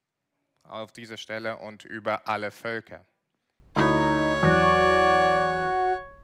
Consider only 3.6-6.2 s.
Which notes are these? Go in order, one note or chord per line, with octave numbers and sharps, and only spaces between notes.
D2 D#4 E4 C#5 B5
E2 F#3 F#4 D5